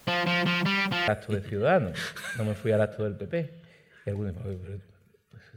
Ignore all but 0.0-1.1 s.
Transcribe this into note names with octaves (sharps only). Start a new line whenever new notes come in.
F3
F3
F3
G3
F3